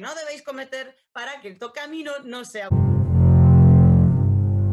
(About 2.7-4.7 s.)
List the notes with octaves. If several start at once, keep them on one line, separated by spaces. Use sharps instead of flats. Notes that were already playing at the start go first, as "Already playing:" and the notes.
Already playing: G1 F2 C3
F1 F2 C3
G1 G2